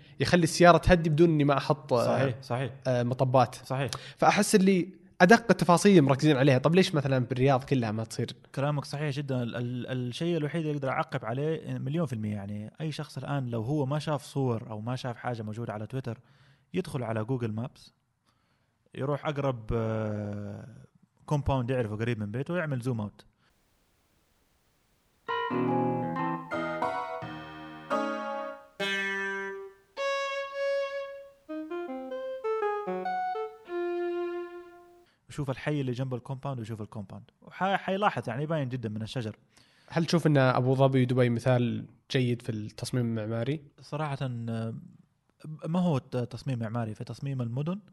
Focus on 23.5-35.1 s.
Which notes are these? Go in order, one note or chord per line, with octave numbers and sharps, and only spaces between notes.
A#4 B5 C6
E2 B2 B3 C#4 D4 F#4
C5 G#5
E2
E3 C4 A5 C6
E2 E4 D#5 F6 C7
B4 E5 F#5 A#5 B5 C#6
D#2
A3 C#4 D#4 C#5 D#6 F6
G3
C#5
C#5
D#4
F4
C4
C5
A4
G#4
F#3
F#5
A4
F4